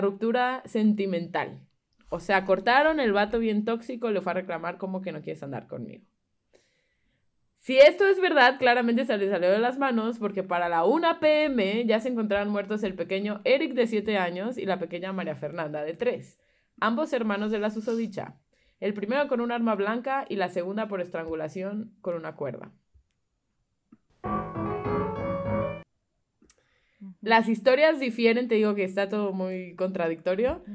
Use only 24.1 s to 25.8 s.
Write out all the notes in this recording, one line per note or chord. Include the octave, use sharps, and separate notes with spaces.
G#1 G#2 E3 F#4
G#1 G#2 E3 E4
G#4
F#4
G#1 F#2 E3 G#4
A4
G#1 F#2 E3 C#5
G#1 G#2 E3 C#5
D5